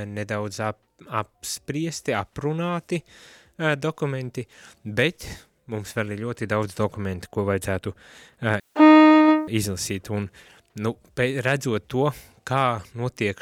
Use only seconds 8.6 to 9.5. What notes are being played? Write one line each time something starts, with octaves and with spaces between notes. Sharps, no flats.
D#4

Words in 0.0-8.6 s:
nedaudz ap, apspriesti, aprunāti eh, dokumenti, bet mums vēl ir ļoti daudz dokumentu, ko vajadzētu uh,